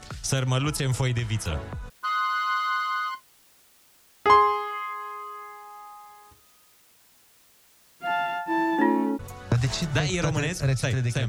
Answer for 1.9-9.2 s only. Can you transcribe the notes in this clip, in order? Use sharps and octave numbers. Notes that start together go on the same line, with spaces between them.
C6 D#6 F#6
G#4 C6
F5 A5
E4 A5
A3 C#4 D#4 F4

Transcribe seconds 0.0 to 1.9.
sărmăluțe în foi de viță.